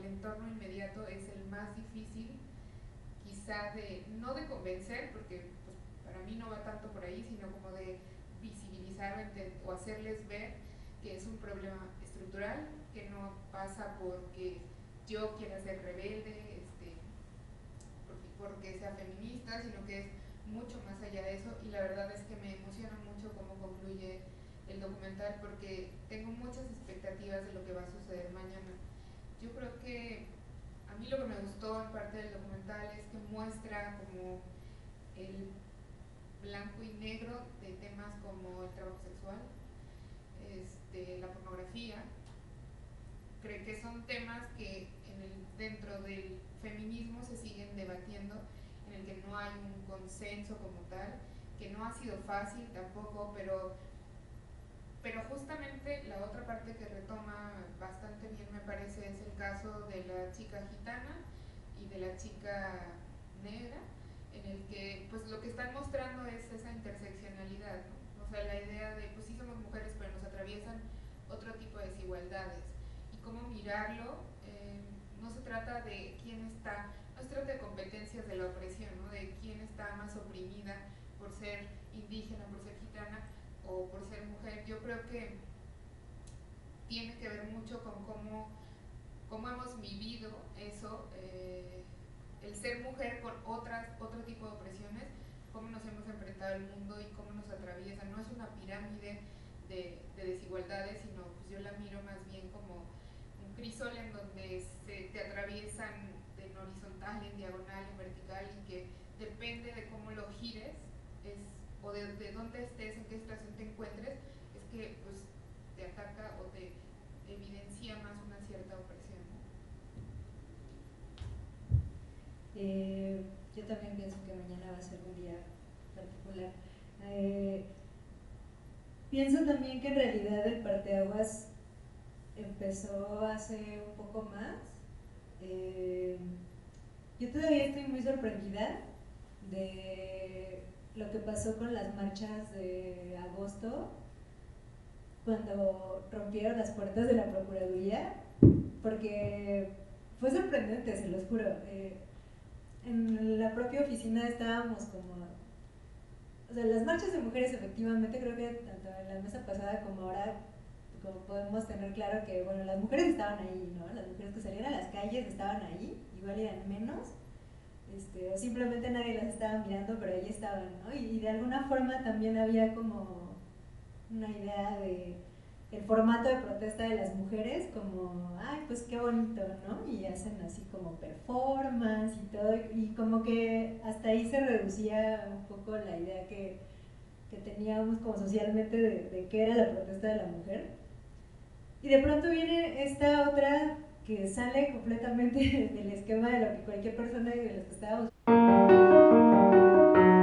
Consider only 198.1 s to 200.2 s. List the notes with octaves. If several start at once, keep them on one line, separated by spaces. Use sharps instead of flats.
A#3
G3
F#4
D#4
A#3
G3
F#4
D#4
F#3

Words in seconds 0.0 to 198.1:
entorno inmediato es el más difícil quizá de, no de convencer, porque para mí no va tanto por ahí, sino como de visibilizar o hacerles ver que es un problema estructural, que no pasa porque yo quiera ser rebelde, porque sea feminista, sino que es mucho más allá de eso y la verdad es que me emociona mucho cómo concluye el documental porque tengo muchas expectativas de lo que va a suceder mañana. Yo creo que a mí lo que me gustó en parte del documental es que muestra como el blanco y negro de temas como el trabajo sexual, este, la pornografía, creo que son temas que dentro del feminismo se siguen debatiendo, en el que no hay un consenso como tal, que no ha sido fácil tampoco, pero, pero justamente la otra parte que retoma bastante bien me parece es el caso de la chica gitana y de la chica negra, en el que pues lo que están mostrando es esa interseccionalidad, o sea, la idea de pues sí somos mujeres pero nos atraviesan otro tipo de desigualdades y cómo mirarlo eh, no se trata de quién está, no se trata de competencias de la opresión, ¿no? de quién está más oprimida por ser indígena, por ser gitana o por ser mujer. Yo creo que tiene que ver mucho con cómo, cómo hemos vivido eso, eh, el ser mujer con otras, otro tipo de opresiones, cómo nos hemos enfrentado al mundo y cómo nos atraviesa. No es una pirámide de, de desigualdades, sino pues yo la miro más bien como crisol en donde se te atraviesan en horizontal, en diagonal, en vertical y que depende de cómo lo gires es, o de, de dónde estés, en qué situación te encuentres, es que pues, te ataca o te evidencia más una cierta opresión. Eh, yo también pienso que mañana va a ser un día particular. Eh, pienso también que en realidad el parteaguas empezó hace un poco más. Eh, yo todavía estoy muy sorprendida de lo que pasó con las marchas de agosto, cuando rompieron las puertas de la Procuraduría, porque fue sorprendente, se los juro. En la propia oficina estábamos como... O sea, las marchas de mujeres efectivamente creo que tanto en la mesa pasada como ahora como podemos tener claro que, bueno, las mujeres estaban ahí, ¿no? Las mujeres que salían a las calles estaban ahí, igual eran menos, este, o simplemente nadie las estaba mirando, pero ahí estaban, ¿no? Y, de alguna forma también había como una idea de el formato de protesta de las mujeres como, ay, pues qué bonito, ¿no? Y hacen así como performance y todo, y como que hasta ahí se reducía un poco la idea que, que teníamos como socialmente de, qué era la protesta de la mujer. Y de pronto viene esta otra que sale completamente del esquema de lo que cualquier persona de los que estábamos